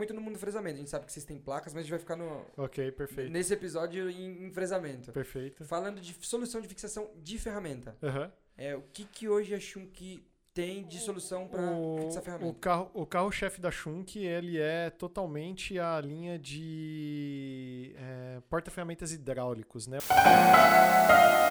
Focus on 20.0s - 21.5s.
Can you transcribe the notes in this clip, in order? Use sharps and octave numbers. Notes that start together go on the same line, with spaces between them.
F#5
G5
G#2 F3 A#3 C#4 F4 F#5 G#5
E5 F#5
D#5 F5